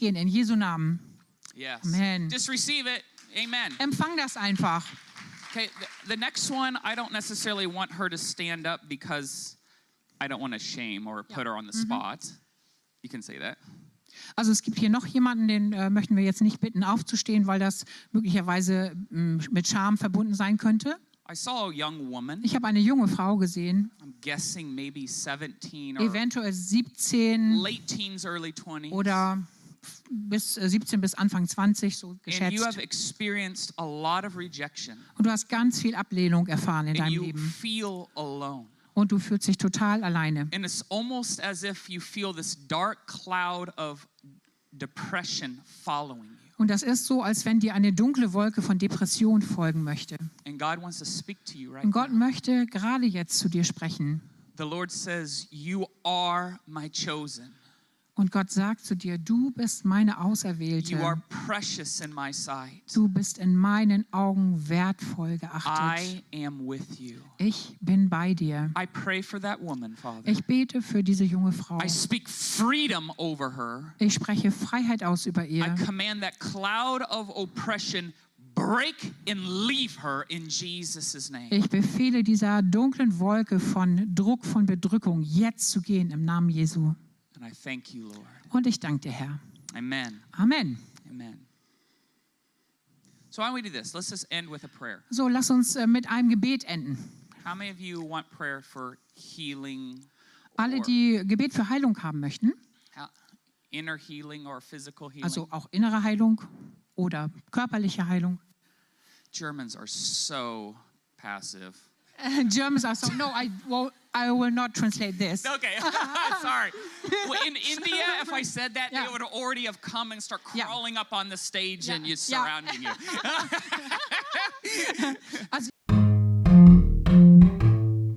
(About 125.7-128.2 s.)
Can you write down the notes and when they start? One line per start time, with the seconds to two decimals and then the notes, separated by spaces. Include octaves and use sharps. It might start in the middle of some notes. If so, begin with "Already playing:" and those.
125.89 G#2
126.45 F3
126.66 D#1
127.06 F3
127.41 G3
127.60 A2